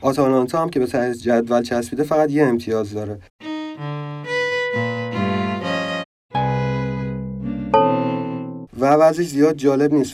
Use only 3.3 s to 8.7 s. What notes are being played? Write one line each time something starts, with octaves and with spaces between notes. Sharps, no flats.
D#4
D3
B4
A#2 B4
G2 A3 F4
F3 C#4 D#5
C2 C3 G#4 B4 G#5
C#3 A#3 D4
B2 E3 C4 A4 C#5 A5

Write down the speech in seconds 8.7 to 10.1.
و وضعش زیاد جالب نیست.